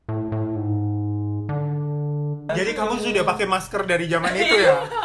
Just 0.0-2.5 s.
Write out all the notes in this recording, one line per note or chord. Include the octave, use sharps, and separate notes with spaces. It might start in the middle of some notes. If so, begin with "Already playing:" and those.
A2
A2
G#2
D3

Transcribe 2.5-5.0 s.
jadi kamu sudah pakai masker dari zaman itu ya?